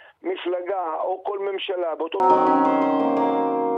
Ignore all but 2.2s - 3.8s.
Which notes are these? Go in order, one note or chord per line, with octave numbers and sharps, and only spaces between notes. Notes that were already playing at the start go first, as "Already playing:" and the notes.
Already playing: F#3 C4
D#3
C#4
C5
C5
A#3
A#3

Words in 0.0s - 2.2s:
מפלגה או כל ממשלה באותה